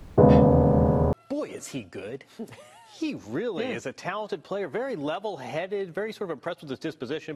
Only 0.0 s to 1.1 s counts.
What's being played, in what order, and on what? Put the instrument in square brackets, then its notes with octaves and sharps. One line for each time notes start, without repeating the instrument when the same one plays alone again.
[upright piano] E1 D#2 C#3 G#3 B3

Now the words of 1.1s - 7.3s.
Boy, is he good. He really yeah. is a talented player, very level headed, very sort of impressed with his disposition.